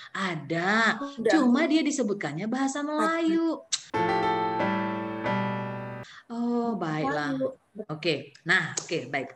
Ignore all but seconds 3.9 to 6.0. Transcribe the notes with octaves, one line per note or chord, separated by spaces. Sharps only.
A2 F3 A4
G4
A4
A2 G3
B2 G3